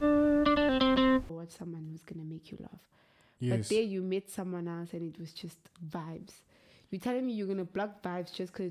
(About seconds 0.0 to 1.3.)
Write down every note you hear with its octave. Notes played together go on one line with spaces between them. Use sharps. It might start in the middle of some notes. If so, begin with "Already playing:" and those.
Already playing: D4
D4
D4
C4
C4
C4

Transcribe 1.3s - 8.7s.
watch someone who's gonna make you laugh. But Yes. there you met someone else and it was just vibes. You're telling me you're gonna block vibes just because